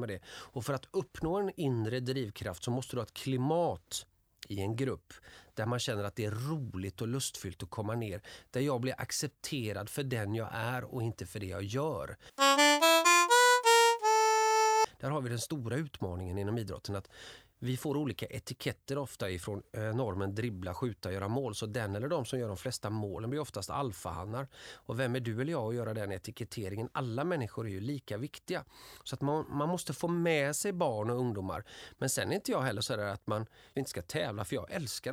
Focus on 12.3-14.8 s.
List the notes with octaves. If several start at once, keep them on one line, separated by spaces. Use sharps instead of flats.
C#4
D4
E4
F4
B4
A#4
A4